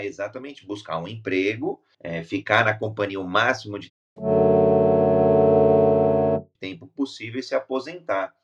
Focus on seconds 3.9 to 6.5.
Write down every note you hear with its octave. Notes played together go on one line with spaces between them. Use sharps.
F#2 D3 F#3 A3